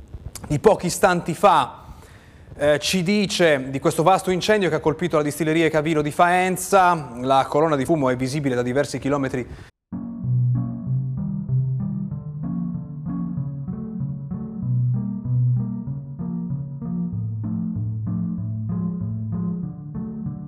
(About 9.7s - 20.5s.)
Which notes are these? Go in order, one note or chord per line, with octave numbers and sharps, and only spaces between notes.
F#3 A#3 C#4
B2
F#3 A#3 C#4
C3
D#3 G3
C3
D#3 G3
D3
F3 A#3 C#4
D3
F3 A#3 C#4
C#3
F#3
A3
C#3
F#3 A3
B2
G3 A#3
B2
G3 A#3
C#3
F3 A#3
C#3
F3 A#3
A2
F3 A3 D4
A2
F3 A3 D4
A2
F3 G#3
A2
F3 G#3
D3
F#3 A3
D3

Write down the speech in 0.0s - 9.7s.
di pochi istanti fa? Eh, ci dice di questo vasto incendio che ha colpito la distilleria Caviro di Faenza, la colonna di fumo è visibile da diversi chilometri